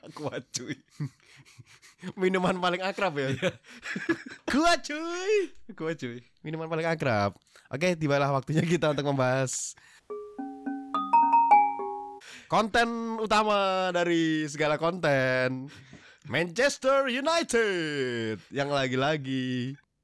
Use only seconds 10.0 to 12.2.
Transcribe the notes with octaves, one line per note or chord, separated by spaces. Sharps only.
G#4
C#4
C#4
C#4 D#6
A#5
C#4
A#5
G4 G#5
G4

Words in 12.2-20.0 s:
konten utama dari segala konten. Manchester United yang lagi-lagi